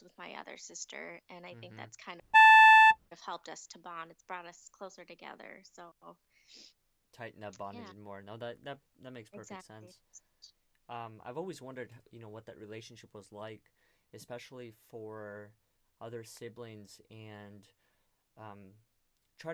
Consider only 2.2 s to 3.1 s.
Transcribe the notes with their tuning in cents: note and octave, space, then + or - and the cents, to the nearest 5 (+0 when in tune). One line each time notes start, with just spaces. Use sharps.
A5 +0